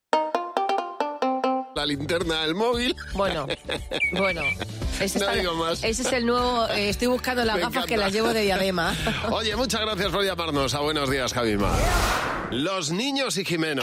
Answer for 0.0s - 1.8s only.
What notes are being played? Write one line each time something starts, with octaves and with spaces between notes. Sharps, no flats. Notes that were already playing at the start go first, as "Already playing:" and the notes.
D#4
F4
G4
G4
F4
D4
C4
C4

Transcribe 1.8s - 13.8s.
la linterna del móvil. Bueno, bueno. Ese, No está- digo más. ese es el nuevo. eh, estoy buscando las Me gafas encanta. que las llevo de diadema. Oye, muchas gracias por llamarnos. A buenos días, Javi Mar. Los niños y Jimeno.